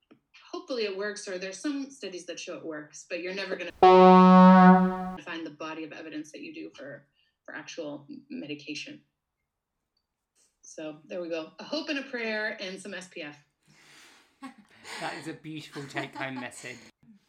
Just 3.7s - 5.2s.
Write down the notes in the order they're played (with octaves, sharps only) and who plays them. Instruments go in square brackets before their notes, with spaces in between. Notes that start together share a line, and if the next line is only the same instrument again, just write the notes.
[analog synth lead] F#3